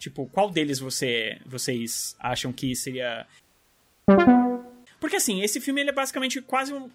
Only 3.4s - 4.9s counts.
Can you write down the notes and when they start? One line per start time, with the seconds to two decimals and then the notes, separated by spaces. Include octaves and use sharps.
4.08 G3
4.18 F4
4.27 B3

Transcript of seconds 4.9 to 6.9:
Porque assim, esse filme ele é basicamente quase um.